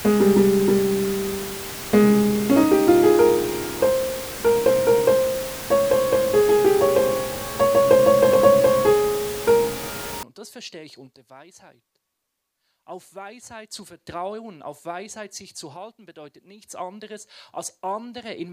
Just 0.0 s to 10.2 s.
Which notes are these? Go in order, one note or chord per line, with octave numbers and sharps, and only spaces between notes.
G#3
G3
G3
G3
G#3
C#4
D#4
G4
F4
G#4
A#4
C5
A#4
C5
A#4
C5
C#5
C5
C5
G#4
G#4
G4
C#5
C5
C#5
C#5
C5
C#5
C5
C5
C#5
C5
G#4
A#4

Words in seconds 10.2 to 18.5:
Und das verstehe ich unter Weisheit. Auf Weisheit zu vertrauen, auf Weisheit sich zu halten, bedeutet nichts anderes, als andere in